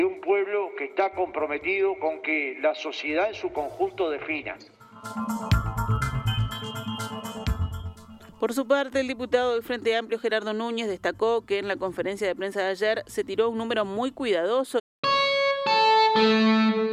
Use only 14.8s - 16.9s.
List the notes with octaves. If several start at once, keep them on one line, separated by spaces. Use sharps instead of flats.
C#5
A4
A3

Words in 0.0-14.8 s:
un pueblo que está comprometido con que la sociedad en su conjunto defina. Por su parte, el diputado del Frente Amplio Gerardo Núñez destacó que en la conferencia de prensa de ayer se tiró un número muy cuidadoso